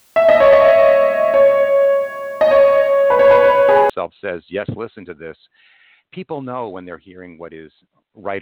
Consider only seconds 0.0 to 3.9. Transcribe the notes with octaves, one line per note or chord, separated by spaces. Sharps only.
E5
D#5
C#5
D#5
C#5
D#5
C#5
B4
C#5
B4
G#4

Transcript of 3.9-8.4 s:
self says, Yes, listen to this. People know when they're hearing what is right